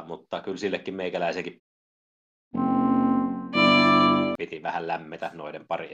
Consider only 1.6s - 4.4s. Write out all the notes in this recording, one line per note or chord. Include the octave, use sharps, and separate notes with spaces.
F#1 C4
G1 E4 D5